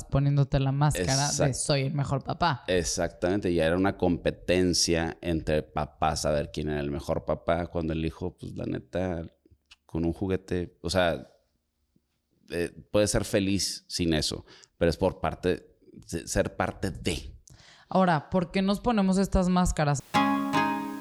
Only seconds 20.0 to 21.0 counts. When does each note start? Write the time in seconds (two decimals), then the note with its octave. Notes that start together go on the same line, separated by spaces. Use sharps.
20.14 G#3 C#4 G#4
20.53 G#3 D#4 G#4